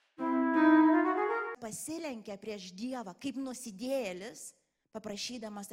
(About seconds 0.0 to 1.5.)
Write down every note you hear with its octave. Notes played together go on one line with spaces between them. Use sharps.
C4 E4
D#4
E4
F4
F#4
G#4
A#4